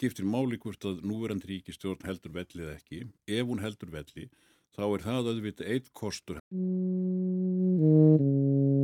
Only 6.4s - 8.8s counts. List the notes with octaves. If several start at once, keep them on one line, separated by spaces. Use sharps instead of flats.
F#3
D#3
C#3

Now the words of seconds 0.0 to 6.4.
skiptir máli hvort að núverandi ríkistjórn heldur vellið ekki ef hún heldur velli þá er það auðvitað eitt kostur